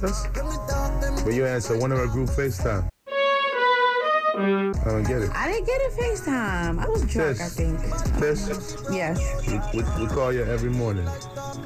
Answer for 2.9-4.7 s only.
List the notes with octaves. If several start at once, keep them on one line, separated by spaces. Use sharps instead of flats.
C#5
B4
D#5
G3